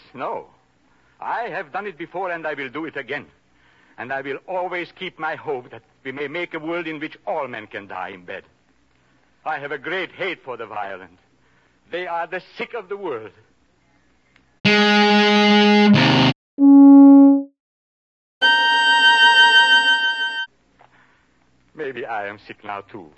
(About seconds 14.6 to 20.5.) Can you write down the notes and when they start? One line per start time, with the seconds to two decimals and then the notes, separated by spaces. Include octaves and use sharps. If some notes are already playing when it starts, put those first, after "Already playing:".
14.65 G#3
15.94 D#2 C3
16.60 C#4
18.42 A#5 G6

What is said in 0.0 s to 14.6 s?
No. I have done it before and I will do it again. And I will always keep my hope that we may make a world in which all men can die in bed. I have a great hate for the violent. They are the sick of the world.